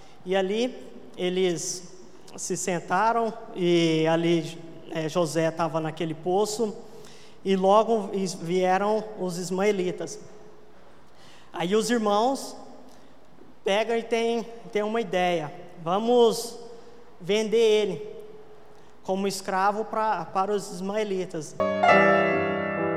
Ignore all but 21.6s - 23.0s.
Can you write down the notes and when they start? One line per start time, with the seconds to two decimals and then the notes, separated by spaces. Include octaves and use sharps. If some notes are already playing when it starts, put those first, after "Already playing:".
Already playing: G2 C#5 D#5
21.83 F5
21.88 E3 G3 D5 E5
22.32 G2
22.77 E3 G3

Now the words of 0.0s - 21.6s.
E ali eles se sentaram e ali é, José estava naquele poço e logo vieram os ismaelitas. Aí os irmãos pegam e têm, têm uma ideia: vamos vender ele como escravo pra, para os ismaelitas.